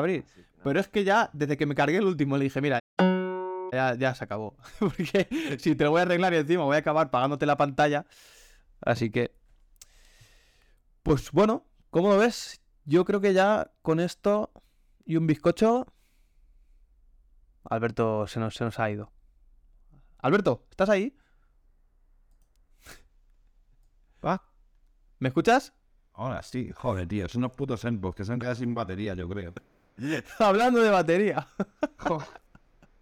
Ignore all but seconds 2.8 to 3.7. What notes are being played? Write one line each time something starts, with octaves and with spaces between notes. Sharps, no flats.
F#3